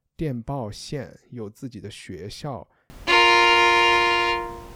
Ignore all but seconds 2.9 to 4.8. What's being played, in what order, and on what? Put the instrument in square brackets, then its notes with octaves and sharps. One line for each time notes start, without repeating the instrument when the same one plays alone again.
[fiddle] F4 A#4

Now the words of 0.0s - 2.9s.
电报线，有自己的学校，